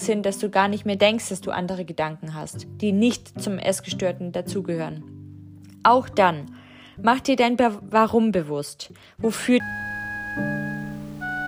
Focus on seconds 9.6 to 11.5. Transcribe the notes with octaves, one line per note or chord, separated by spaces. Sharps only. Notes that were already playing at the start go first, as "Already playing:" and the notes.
Already playing: G#2 G#5
D3 G#3 D4
F#5